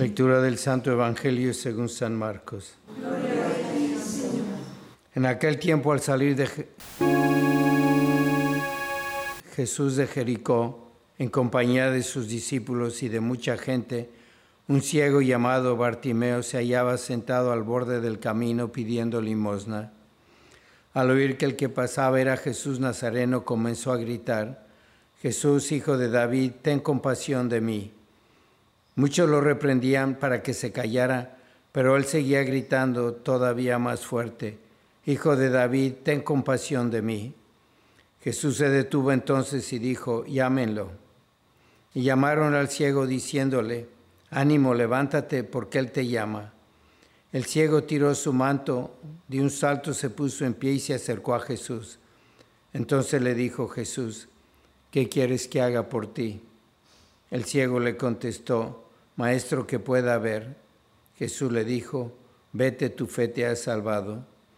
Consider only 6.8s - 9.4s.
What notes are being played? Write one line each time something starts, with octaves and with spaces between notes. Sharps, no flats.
D3 C#4 F4 C#5 G#5